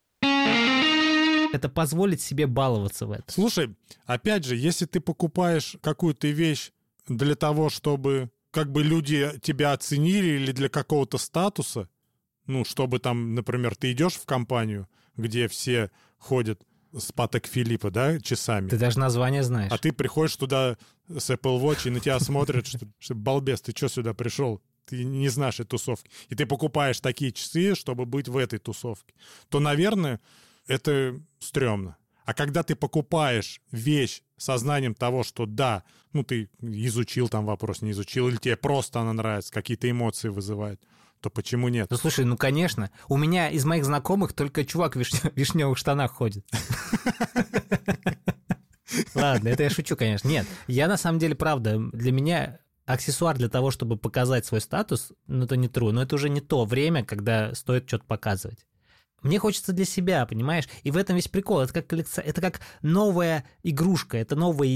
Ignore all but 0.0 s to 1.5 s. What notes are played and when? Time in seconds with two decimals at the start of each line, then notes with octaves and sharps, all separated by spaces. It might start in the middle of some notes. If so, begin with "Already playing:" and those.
0.23 C#4
0.46 A3
0.52 A#3
0.67 C4
0.82 D#4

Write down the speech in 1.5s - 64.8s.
это позволить себе баловаться в этом. Слушай, опять же, если ты покупаешь какую-то вещь для того, чтобы как бы люди тебя оценили или для какого-то статуса, ну, чтобы там, например, ты идешь в компанию, где все ходят с Патек Филиппа, да, часами. Ты даже название знаешь. А ты приходишь туда с Apple Watch, и на тебя смотрят, что, что балбес, ты что сюда пришел? Ты не знаешь этой тусовки. И ты покупаешь такие часы, чтобы быть в этой тусовке. То, наверное, это стрёмно. А когда ты покупаешь вещь сознанием того, что да, ну ты изучил там вопрос, не изучил, или тебе просто она нравится, какие-то эмоции вызывает, то почему нет? Ну слушай, ну конечно. У меня из моих знакомых только чувак в вишневых штанах ходит. Ладно, это я шучу, конечно. Нет, я на самом деле, правда, для меня аксессуар для того, чтобы показать свой статус, ну это не true, но это уже не то время, когда стоит что-то показывать. Мне хочется для себя, понимаешь? И в этом весь прикол. Это как, коллекци... это как новая игрушка, это новая